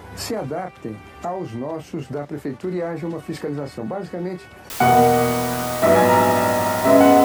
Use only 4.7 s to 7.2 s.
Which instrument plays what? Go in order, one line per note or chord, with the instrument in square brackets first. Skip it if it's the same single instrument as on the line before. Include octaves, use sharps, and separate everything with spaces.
[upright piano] E2 B2 A#3 F#5
A#1 G#2 F#3 B3 E5
G#5
A#5
F#2 C#3 G#3 B3 E5
F#5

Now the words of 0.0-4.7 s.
se adaptem aos nossos da prefeitura e haja uma fiscalização. Basicamente,